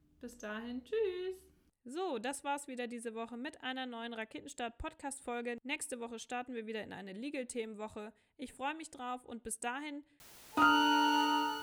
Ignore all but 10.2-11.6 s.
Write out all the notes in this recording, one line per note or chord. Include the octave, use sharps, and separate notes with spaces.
D4 A4 A#5 D#6 F6 F#6